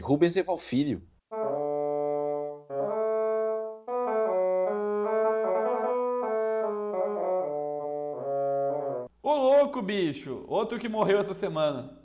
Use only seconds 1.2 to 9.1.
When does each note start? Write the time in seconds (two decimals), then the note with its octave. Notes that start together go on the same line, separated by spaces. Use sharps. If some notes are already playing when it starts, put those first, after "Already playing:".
1.32 A3
1.43 C#3
1.51 D3
2.69 C#3
2.81 G#3
2.89 A3
3.88 B3
4.07 A3
4.26 F#3
4.66 G#3
5.05 A3
5.24 A3
5.45 F#3
5.55 A3
5.65 B3
5.73 A3
5.83 B3
6.23 A3
6.63 G#3
6.93 F#3
7.02 G#3
7.16 F3
7.22 F#3
7.41 D3
7.80 D3
8.14 B2
8.19 C#3
8.71 D3
8.80 C#3
8.89 B2